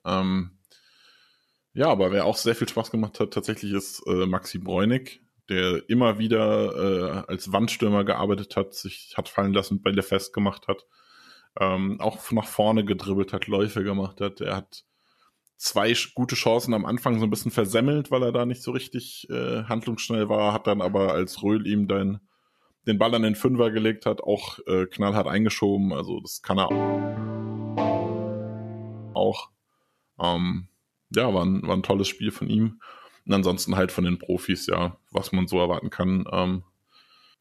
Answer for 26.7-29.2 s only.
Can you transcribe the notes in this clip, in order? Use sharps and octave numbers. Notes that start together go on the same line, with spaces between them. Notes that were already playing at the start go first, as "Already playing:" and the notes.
Already playing: A2 D3 G3 D4
A2
G2 F3 A3